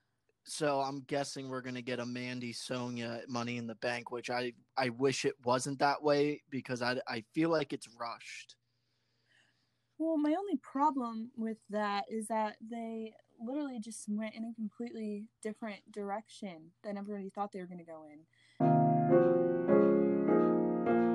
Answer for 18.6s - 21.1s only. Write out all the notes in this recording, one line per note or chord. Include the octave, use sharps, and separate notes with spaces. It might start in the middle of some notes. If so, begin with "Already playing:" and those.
Already playing: C3 D#3 A#3 F4
F3 C4 F#4
C#3 F3 G#3 C#4
F3 A#3 D#4 G#4
A#2 F3 A#3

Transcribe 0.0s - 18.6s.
So I'm guessing we're gonna get a Mandy Sonya Money in the Bank, which I I wish it wasn't that way because I I feel like it's rushed. Well, my only problem with that is that they literally just went in a completely different direction than everybody thought they were going to go in.